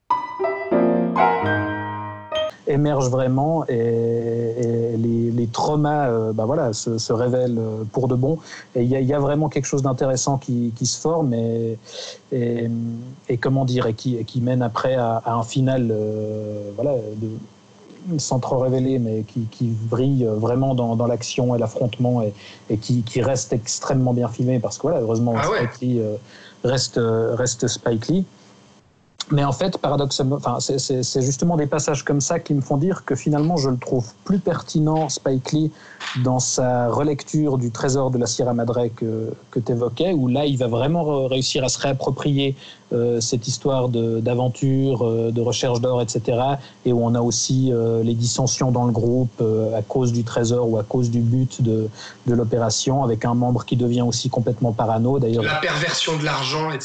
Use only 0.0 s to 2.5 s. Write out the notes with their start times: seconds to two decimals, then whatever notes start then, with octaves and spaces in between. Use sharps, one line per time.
0.10 B5
0.39 G4 E5
0.71 F3 A#3 C4 C#4 E4 D5
1.16 A#4 E5 F#5 G#5 C6
1.41 G#2 G6
2.32 D#5 G7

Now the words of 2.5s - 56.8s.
émergent vraiment, et, et les, les, traumas euh, bah voilà, se, se, révèlent euh, pour de bon, et il y a, il y a vraiment quelque chose d'intéressant qui, qui, se forme, et, et, comment dire, et qui, qui mène après à, à un final voilà, de sans trop révéler, mais qui, qui brille vraiment dans, dans l'action et l'affrontement et, et qui, qui, reste extrêmement bien filmé parce que voilà, heureusement, ah ouais. Spike Lee euh, reste, reste Spike Lee. Mais en fait, paradoxalement, enfin, c'est justement des passages comme ça qui me font dire que finalement, je le trouve plus pertinent, Spike Lee, dans sa relecture du trésor de la Sierra Madre que, que tu évoquais, où là, il va vraiment réussir à se réapproprier euh, cette histoire d'aventure, euh, de, recherche d'or, etc. Et où on a aussi euh, les dissensions dans le groupe euh, à cause du trésor ou à cause du but de, de l'opération, avec un membre qui devient aussi complètement parano. D'ailleurs, La perversion de l'argent, etc.